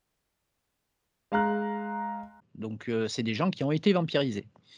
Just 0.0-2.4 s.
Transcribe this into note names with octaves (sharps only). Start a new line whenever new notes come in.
G#3 F5 A#5 F#6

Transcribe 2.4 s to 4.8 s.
Donc, c'est des gens qui ont été vampirisés.